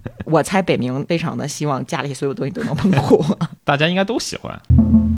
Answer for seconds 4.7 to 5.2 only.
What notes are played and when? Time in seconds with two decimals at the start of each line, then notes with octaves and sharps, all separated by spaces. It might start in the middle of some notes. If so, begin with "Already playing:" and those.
Already playing: E2 B2
4.78 A3
4.94 A3